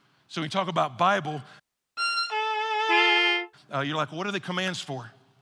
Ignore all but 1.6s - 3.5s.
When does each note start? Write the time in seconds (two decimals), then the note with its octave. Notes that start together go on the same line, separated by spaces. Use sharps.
1.98 F6
2.33 A4
2.90 F4